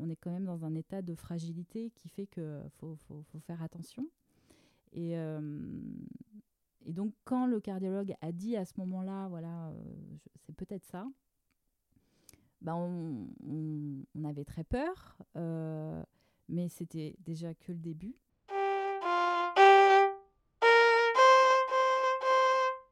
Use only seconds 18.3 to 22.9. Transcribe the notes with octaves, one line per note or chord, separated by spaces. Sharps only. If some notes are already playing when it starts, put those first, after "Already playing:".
G4
F4
G4
A#4
C5
C5
C5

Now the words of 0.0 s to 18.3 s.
on est quand même dans un état de fragilité qui fait qu'il faut, faut, faire attention. Et, et donc, quand le cardiologue a dit à ce moment-là, voilà, c'est peut-être ça, bah, on, on, avait très peur, euh, mais c'était déjà que le début.